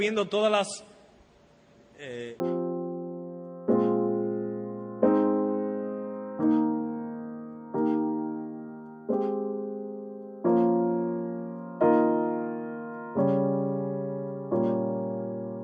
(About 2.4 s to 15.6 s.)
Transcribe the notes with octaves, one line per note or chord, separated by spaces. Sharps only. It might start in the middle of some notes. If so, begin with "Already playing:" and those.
Already playing: F3 C4 G4
A#2 G#3 C4 F4
G#3 C4 D#4
D#3 A#3 D#4
D#3 A#3 D#4 G4 A#4
G#3 C4 G4
F3 A#3 C#4 F4 A#4
D#3 A#3 F4 A#4 D#5
C#3 G3 C#4
A#2 G3 A#3 C#4 F4